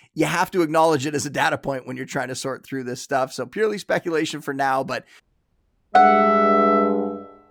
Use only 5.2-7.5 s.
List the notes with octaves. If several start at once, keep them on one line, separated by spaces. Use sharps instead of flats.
G2 G#3 E5 F#5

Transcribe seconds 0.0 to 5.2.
you have to acknowledge it as a data point when you're trying to sort through this stuff. So purely speculation for now, but